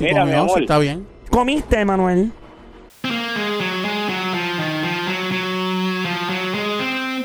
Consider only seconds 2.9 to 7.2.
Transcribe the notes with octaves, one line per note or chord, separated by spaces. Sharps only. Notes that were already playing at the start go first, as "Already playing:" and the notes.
C4
A#3
G#3
F#3
G#3
F#3
F3
D#3
F3
F#3
F#3
F3
F#3
G#3
C4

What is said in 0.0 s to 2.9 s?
Mira, mi amor. está bien. ¿Comiste, Manuel?